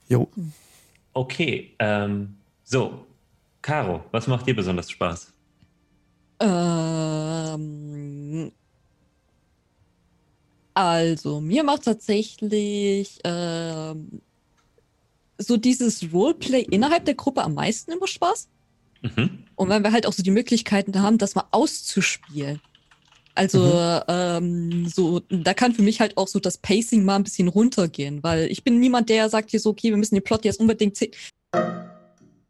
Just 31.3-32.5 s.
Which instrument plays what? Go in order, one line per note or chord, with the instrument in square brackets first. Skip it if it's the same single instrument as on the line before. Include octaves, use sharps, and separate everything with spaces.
[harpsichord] F3 A3 D#5